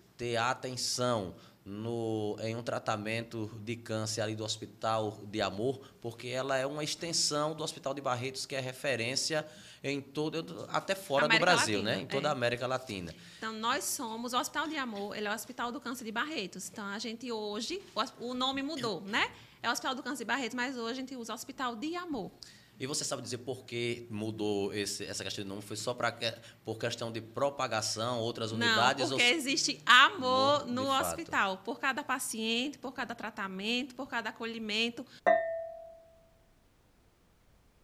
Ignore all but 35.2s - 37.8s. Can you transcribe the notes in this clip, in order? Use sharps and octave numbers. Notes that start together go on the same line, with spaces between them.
E5 F5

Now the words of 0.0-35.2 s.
ter atenção no, em um tratamento de câncer ali do Hospital de Amor, porque ela é uma extensão do Hospital de Barretos, que é referência em todo, até fora América do Brasil, Latina, né? Em toda é. a América Latina. Então, nós somos o Hospital de Amor, ele é o Hospital do Câncer de Barretos. Então, a gente hoje, o nome mudou, né? É o Hospital do Câncer de Barretos, mas hoje a gente usa Hospital de Amor. E você sabe dizer por que mudou esse, essa questão de nome? Foi só pra, por questão de propagação, outras unidades? Não, porque ou- existe amor no fato. hospital, por cada paciente, por cada tratamento, por cada acolhimento,